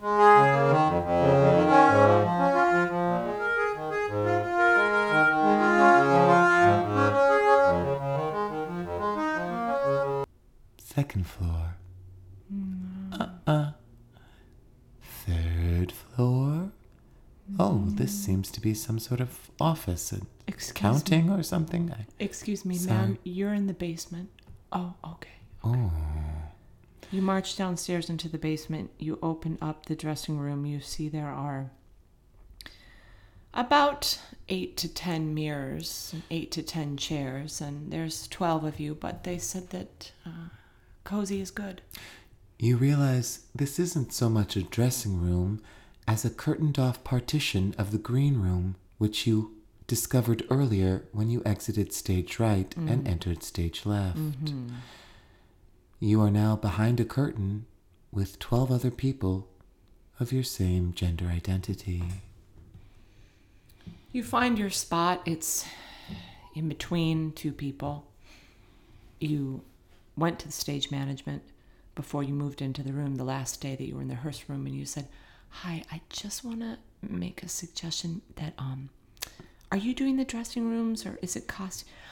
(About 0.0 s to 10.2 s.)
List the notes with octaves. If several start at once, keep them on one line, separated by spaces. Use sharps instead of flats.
G#3
G#4
C#3
A#3
D#3
F2
F2
C#3
F2
D#3
C#4
G#2
F3
F3
C#4
F4
F3
F3
A#2
G#3
A#4
G#4
D#3
G#4
G#2
F4
F4
A#4
G#3
A#4
D#3
D#3
G#3
F4
C#4
C#3
F3
F4
F3
G#2
G#2
C#4
C#4
G#4
C#4
F2
C#3
C#3
D#3
G#3
D#3
F3
F2
G#3
D#4
F3
A#3
C#4
C#3
C#3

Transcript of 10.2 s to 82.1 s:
Second floor? Uh uh. Third floor? Oh, this seems to be some sort of office, Excuse me. counting or something. I- Excuse me, Sorry. ma'am. You're in the basement. Oh, okay. Oh. You march downstairs into the basement. You open up the dressing room. You see there are about eight to ten mirrors, eight to ten chairs, and there's 12 of you, but they said that uh, cozy is good. You realize this isn't so much a dressing room as a curtained off partition of the green room, which you discovered earlier when you exited stage right and entered stage left. You are now behind a curtain with 12 other people of your same gender identity. You find your spot. It's in between two people. You went to the stage management before you moved into the room the last day that you were in the hearse room and you said, Hi, I just want to make a suggestion that, um, are you doing the dressing rooms or is it cost?